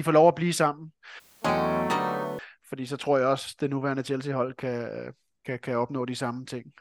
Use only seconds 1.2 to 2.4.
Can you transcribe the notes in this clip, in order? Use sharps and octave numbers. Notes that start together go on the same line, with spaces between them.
E2 D3 F#3 G#3 A3 C#4 D#5 G5
D3 G3 A#3 B3 D#4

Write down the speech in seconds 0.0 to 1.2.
de får lov at blive sammen,